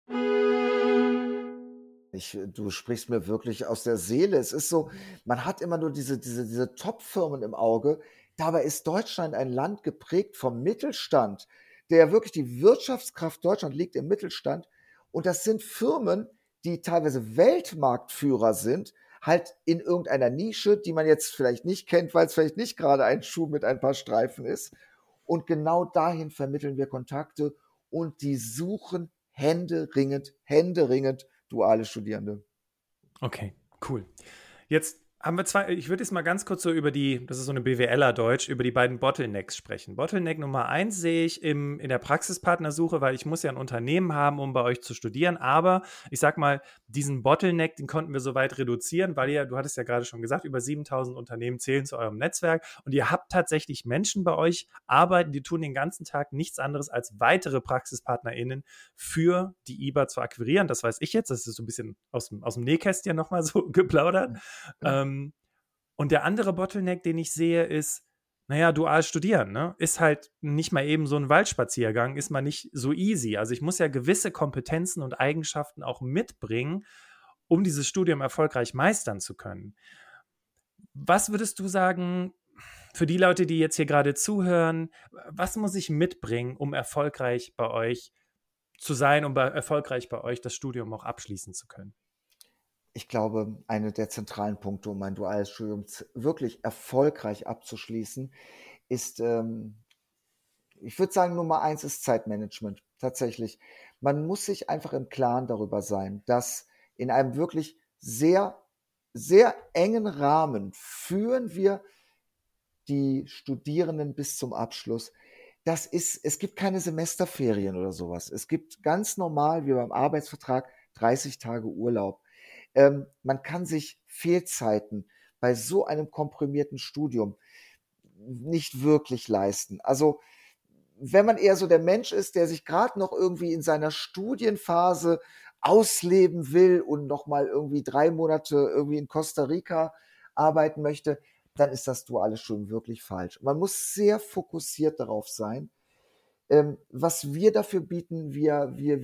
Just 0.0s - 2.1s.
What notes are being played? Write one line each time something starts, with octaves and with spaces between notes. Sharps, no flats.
B3 G#4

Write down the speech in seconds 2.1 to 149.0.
ich, du sprichst mir wirklich aus der Seele. Es ist so, man hat immer nur diese, diese, diese Top-Firmen im Auge. Dabei ist Deutschland ein Land geprägt vom Mittelstand, der wirklich die Wirtschaftskraft Deutschland liegt im Mittelstand. Und das sind Firmen, die teilweise Weltmarktführer sind, halt in irgendeiner Nische, die man jetzt vielleicht nicht kennt, weil es vielleicht nicht gerade ein Schuh mit ein paar Streifen ist. Und genau dahin vermitteln wir Kontakte und die suchen händeringend, händeringend duale Studierende. Okay, cool. Jetzt haben wir zwei, ich würde jetzt mal ganz kurz so über die, das ist so eine BWLer-Deutsch, über die beiden Bottlenecks sprechen. Bottleneck Nummer eins sehe ich im, in der Praxispartnersuche, weil ich muss ja ein Unternehmen haben, um bei euch zu studieren. Aber ich sag mal, diesen Bottleneck, den konnten wir soweit reduzieren, weil ihr, du hattest ja gerade schon gesagt, über 7000 Unternehmen zählen zu eurem Netzwerk und ihr habt tatsächlich Menschen bei euch arbeiten, die tun den ganzen Tag nichts anderes als weitere PraxispartnerInnen für die IBA zu akquirieren. Das weiß ich jetzt, das ist so ein bisschen aus dem, aus dem Nähkästchen nochmal so geplaudert. Ja. Ähm, und der andere Bottleneck, den ich sehe, ist, naja, dual studieren, ne? Ist halt nicht mal eben so ein Waldspaziergang, ist mal nicht so easy. Also ich muss ja gewisse Kompetenzen und Eigenschaften auch mitbringen, um dieses Studium erfolgreich meistern zu können. Was würdest du sagen, für die Leute, die jetzt hier gerade zuhören, was muss ich mitbringen, um erfolgreich bei euch zu sein, um bei, erfolgreich bei euch das Studium auch abschließen zu können? Ich glaube, eine der zentralen Punkte, um ein duales Studium wirklich erfolgreich abzuschließen, ist, ähm, ich würde sagen, Nummer eins ist Zeitmanagement. Tatsächlich. Man muss sich einfach im Klaren darüber sein, dass in einem wirklich sehr, sehr engen Rahmen führen wir die Studierenden bis zum Abschluss. Das ist, es gibt keine Semesterferien oder sowas. Es gibt ganz normal, wie beim Arbeitsvertrag, 30 Tage Urlaub. Ähm, man kann sich Fehlzeiten bei so einem komprimierten Studium nicht wirklich leisten. Also wenn man eher so der Mensch ist, der sich gerade noch irgendwie in seiner Studienphase ausleben will und noch mal irgendwie drei Monate irgendwie in Costa Rica arbeiten möchte, dann ist das duale Studium wirklich falsch. Man muss sehr fokussiert darauf sein. Ähm, was wir dafür bieten, wir, wir,